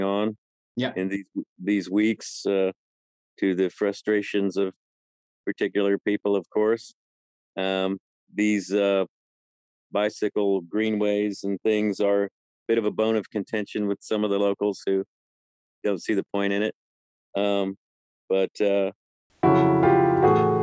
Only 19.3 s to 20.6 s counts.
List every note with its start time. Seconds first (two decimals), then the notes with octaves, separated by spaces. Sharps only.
19.43 F2 C#3 F#3 E4 F#4
19.83 F4 G4
20.16 G4
20.23 A2 E3 F#4 G#4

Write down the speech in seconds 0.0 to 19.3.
on. Yeah. In these these weeks, uh, to the frustrations of particular people, of course. Um, these uh, bicycle greenways and things are a bit of a bone of contention with some of the locals who don't see the point in it. Um, but uh,